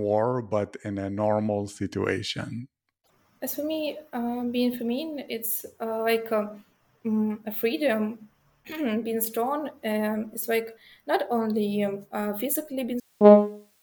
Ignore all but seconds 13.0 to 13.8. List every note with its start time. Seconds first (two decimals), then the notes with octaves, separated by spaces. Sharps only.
13.21 G#3